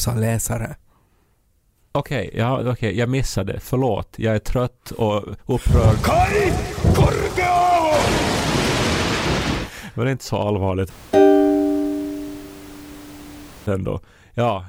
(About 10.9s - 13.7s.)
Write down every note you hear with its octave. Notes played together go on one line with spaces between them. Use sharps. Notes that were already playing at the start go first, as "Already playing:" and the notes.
D4 G4 D#5